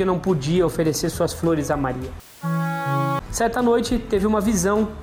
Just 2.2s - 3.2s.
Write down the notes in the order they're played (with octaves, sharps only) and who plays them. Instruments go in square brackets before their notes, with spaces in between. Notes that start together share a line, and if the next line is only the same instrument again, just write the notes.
[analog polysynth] E3 [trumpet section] C#4
[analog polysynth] C#3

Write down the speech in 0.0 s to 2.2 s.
não podia oferecer suas flores a Maria.